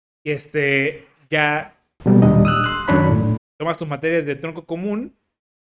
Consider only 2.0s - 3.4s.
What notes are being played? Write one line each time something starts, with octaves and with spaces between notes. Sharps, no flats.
B2 F#3 G3 A3 A#3
D#2 A#2 G3 D4 D#5
D#6 E6 F#6
C6 F#6
F#2 D#3 D4 C#5 B5
A2